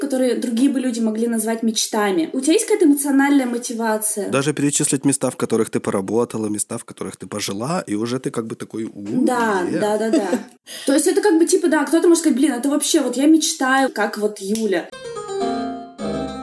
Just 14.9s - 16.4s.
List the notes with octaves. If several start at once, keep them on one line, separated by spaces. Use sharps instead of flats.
C5
A#4
G#4
G4
F2 C3 F3 A#3 F4
C#2 C3 D#3 C#4
C4
C4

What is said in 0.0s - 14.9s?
которые другие бы люди могли назвать мечтами. У тебя есть какая-то эмоциональная мотивация? Даже перечислить места, в которых ты поработала, места, в которых ты пожила, и уже ты как бы такой... Да, да, да, да. То есть это как бы типа, да, кто-то может сказать, блин, это вообще вот я мечтаю, как вот Юля.